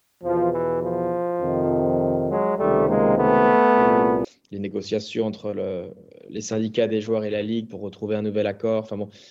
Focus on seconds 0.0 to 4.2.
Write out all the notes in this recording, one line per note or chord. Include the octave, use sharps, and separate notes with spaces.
E2 B2 F3
E3
F3
F2 C3 D#3
F#3 G#3
C#2 C3 D#3 G3 A3
G#3 A#3
A3 B3
C2 A#2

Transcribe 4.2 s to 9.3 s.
les négociations entre le, les syndicats des joueurs et la ligue pour retrouver un nouvel accord, enfin bon,